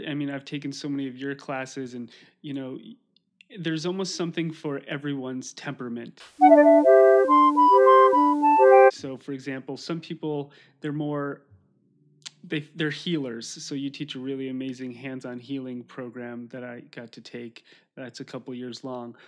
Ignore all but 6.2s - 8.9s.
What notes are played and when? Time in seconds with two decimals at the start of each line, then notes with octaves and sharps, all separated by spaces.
6.40 D4 F#5
6.48 E5
6.55 D5
6.64 E5
6.83 G4 C5 E5
7.27 D4 C6
7.56 B5
7.69 G4 C5
7.85 C6
8.12 D4 B5
8.42 A5
8.56 G4 C5
8.71 G5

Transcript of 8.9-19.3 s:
So, for example, some people they're more they they're healers. So you teach a really amazing hands-on healing program that I got to take. That's a couple years long.